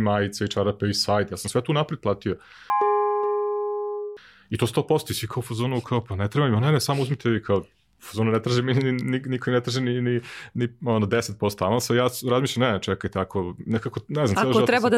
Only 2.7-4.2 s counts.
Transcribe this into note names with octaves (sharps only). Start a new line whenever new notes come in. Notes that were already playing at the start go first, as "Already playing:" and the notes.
Already playing: G#5 C6
G#4
G#4